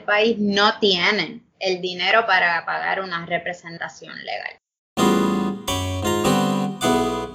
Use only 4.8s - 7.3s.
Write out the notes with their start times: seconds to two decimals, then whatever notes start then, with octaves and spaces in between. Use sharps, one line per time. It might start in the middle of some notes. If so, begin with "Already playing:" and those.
4.97 A1 G3 B3 F4 F#4 G#4
5.68 F#2 C#5 G5 B5 C#6 D6
6.03 G#2 F4 A#5
6.24 D3 G3 B3 C4 F#4 G4
6.81 B1 B3 E4 G#4 F#5 D6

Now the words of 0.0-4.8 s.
país no tienen el dinero para pagar una representación legal.